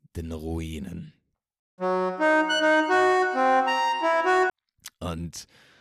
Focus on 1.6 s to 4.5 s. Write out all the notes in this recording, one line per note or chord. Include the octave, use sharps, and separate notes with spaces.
F#3
D#4
F#6
D#4
F#4
C4
A#5
E4
F#4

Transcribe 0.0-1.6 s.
den Ruinen.